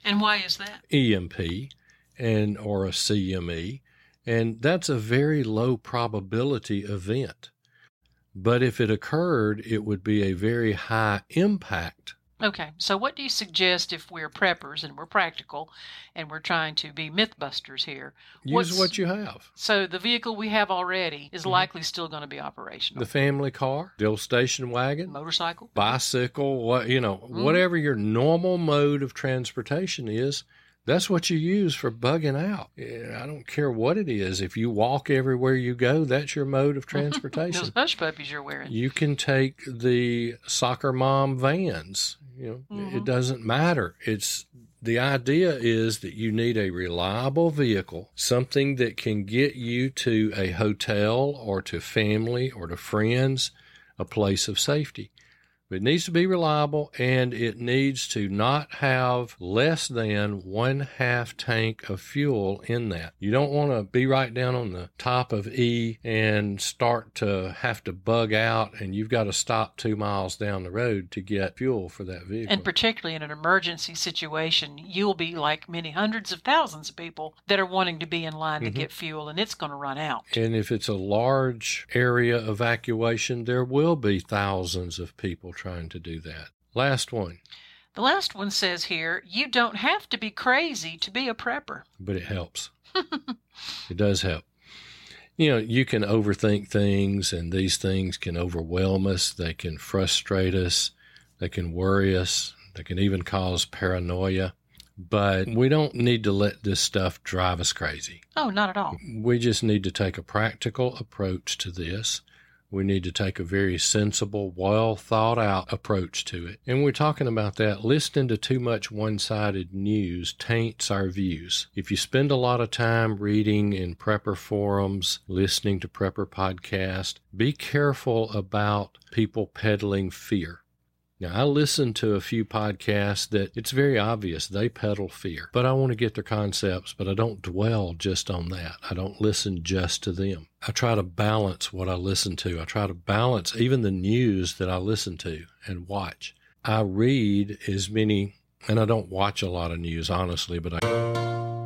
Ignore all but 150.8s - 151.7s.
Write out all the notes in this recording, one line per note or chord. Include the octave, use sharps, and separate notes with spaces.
A#2
F4